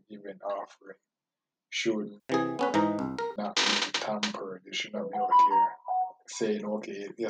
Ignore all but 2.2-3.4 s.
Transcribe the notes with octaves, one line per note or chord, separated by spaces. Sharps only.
C3 E3 G#4
B3 C#4 B4
G#2 E3 D#4 A#5
C2
A#4